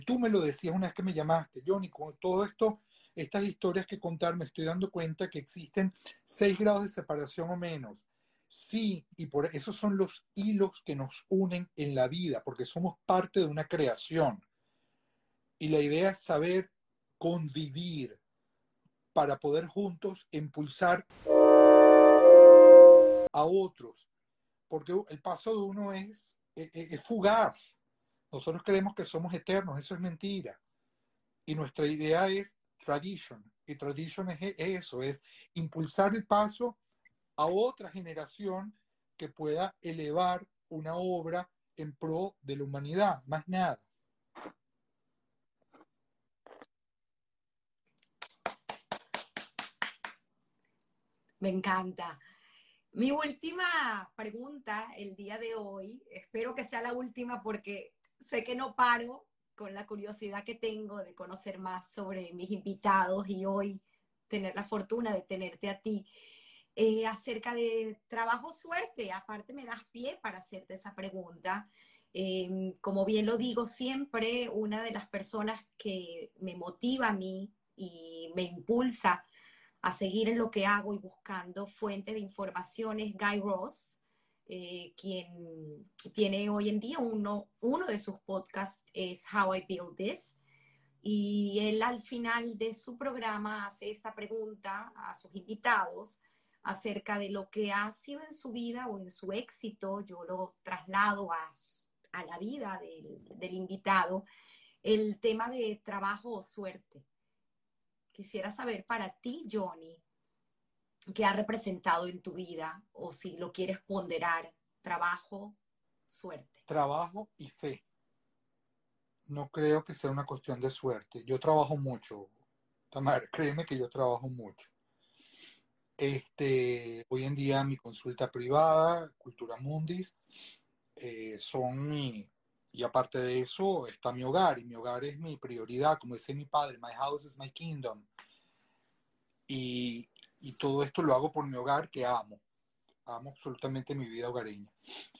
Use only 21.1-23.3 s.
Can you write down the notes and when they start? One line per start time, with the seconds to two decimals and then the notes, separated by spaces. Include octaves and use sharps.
21.28 D#4 F#4 A4 C5 D5
22.21 D#4 F4 C5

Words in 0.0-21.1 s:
Tú me lo decías una vez que me llamaste, Johnny, con todo esto, estas historias que contar, me estoy dando cuenta que existen seis grados de separación o menos. Sí, y por esos son los hilos que nos unen en la vida, porque somos parte de una creación. Y la idea es saber convivir para poder juntos impulsar